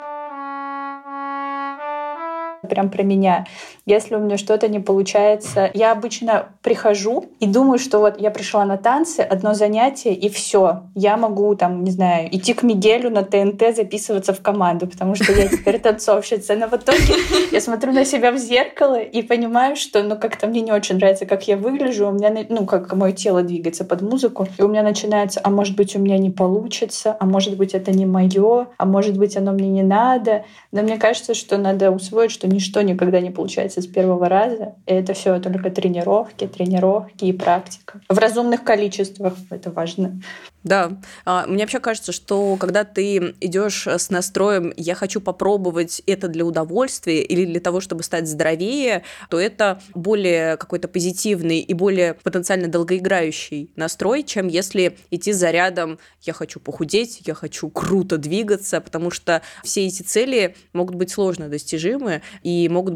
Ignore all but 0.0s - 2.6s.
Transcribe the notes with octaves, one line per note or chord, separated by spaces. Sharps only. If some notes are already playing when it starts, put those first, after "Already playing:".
Already playing: D4
C#4
C#4
D4
E4